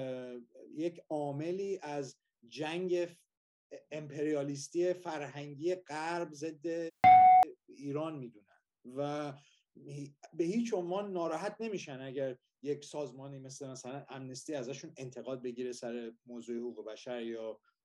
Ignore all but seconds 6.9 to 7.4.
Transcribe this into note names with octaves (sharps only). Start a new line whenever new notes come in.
F#5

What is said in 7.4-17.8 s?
ایران می‌دونن و به هیچ عنوان ناراحت نمیشن اگر یک سازمانی مثل مثلا امنستی ازشون انتقاد بگیره سر موضوع حقوق بشر یا